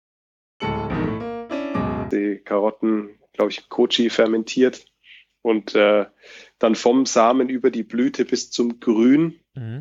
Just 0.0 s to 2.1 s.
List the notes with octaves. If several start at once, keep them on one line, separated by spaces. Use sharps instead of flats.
D1 A2 G#3 A4 C#7 F#7
A#1 E2 G#2 B2 D3 D#3
A2 A3
A#3
C#4 D4 E4
D1 F#2 B2 G#3 D6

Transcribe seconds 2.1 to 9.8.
Die Karotten, glaube ich, Kochi fermentiert und äh, dann vom Samen über die Blüte bis zum Grün Mhm.